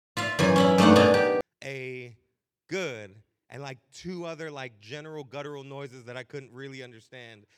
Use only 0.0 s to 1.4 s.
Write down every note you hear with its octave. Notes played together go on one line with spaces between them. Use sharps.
F4 E5 F5
F#2 E3 G#5
C#4 E4 B5
G2 A3 A#3 D#4 F#5
B2 D4 D#5 G#5 A#5
G4